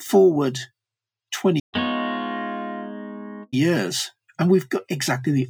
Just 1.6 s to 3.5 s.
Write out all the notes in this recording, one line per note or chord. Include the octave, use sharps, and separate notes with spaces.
G#3 B3 D#4 F4 C#5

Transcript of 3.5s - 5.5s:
years, and we've got exactly the